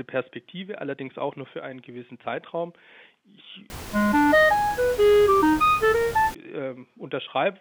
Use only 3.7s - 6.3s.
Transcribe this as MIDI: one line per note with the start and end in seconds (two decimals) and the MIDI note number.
3.94 4.10 56
4.13 4.30 62
4.33 4.49 75
4.51 4.72 80
4.78 4.92 71
4.98 5.28 68
5.28 5.42 67
5.43 5.55 63
5.61 5.75 87
5.82 5.93 69
5.94 6.08 70
6.15 6.27 81